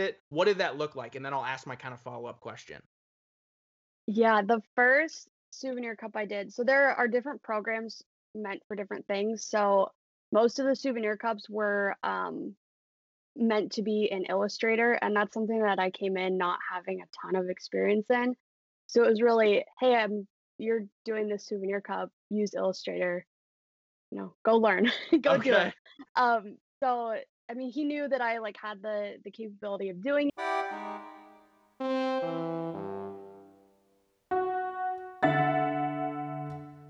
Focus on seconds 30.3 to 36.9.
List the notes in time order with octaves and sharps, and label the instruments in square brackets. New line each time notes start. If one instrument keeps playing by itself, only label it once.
[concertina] E4 G4 D5 F#5 G5 D6
G#3 D#4
[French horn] C4
E3
G2
[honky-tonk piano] F#4
D3 E5 F#5 A6